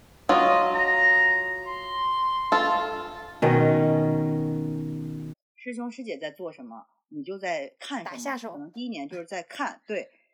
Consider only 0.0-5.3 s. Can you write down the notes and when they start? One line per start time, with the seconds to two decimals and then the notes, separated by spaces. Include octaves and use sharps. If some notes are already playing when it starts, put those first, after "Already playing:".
0.29 F#3 F4 D#5
0.75 A#5
1.66 C6
2.52 F4 A4
3.42 B2 D#3 C#4 D#5